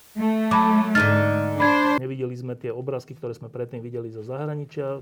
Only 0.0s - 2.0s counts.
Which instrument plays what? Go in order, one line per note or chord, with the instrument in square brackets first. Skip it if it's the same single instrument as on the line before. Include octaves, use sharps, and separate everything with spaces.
[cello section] A3
[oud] F#3 [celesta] A5 B5 D6
[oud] G#2 D3 D#4 [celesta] F6 A6
[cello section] D4 C5 [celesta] B5 G#6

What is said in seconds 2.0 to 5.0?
nevideli sme tie obrázky, ktoré sme predtým videli zo zahraničia,